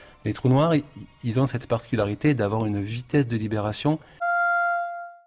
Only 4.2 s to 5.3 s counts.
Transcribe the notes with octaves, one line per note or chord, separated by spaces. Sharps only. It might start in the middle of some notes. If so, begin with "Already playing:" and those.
F5